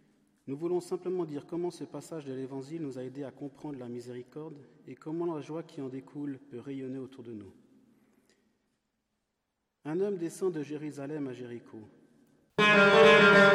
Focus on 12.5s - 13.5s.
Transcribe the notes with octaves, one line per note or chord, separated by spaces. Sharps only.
G#3
G3
A3
G#3
G3
G3